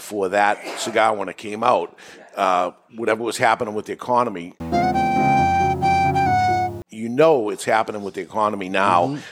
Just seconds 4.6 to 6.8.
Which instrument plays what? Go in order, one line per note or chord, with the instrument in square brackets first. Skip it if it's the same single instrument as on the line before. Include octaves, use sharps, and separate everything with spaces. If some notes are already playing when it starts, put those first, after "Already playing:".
Already playing: [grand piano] E2
[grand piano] C#3 F3 G#3 C4 [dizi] F5
[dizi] F#5
[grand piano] E2 [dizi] G5
[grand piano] C#3 F3 G#3 C4
F2
C#3 F#3
[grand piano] F2 [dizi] G5
[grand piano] C#3 F#3
[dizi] G5
[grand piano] G#2 [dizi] F#5
[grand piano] F3 G#3